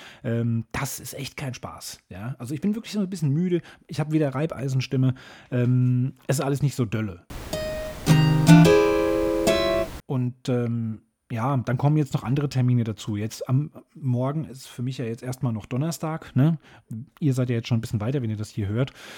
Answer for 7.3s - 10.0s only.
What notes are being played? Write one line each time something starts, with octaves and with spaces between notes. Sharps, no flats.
D#5
C3 D#3 C#5 A#5
D#2 E3 D4 F4
E4 G#4 C5 D5
G3 F4 C#5 E5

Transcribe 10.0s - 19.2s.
Und ähm, ja, dann kommen jetzt noch andere Termine dazu. Jetzt am Morgen ist für mich ja jetzt erstmal noch Donnerstag. Ne? Ihr seid ja jetzt schon ein bisschen weiter, wenn ihr das hier hört.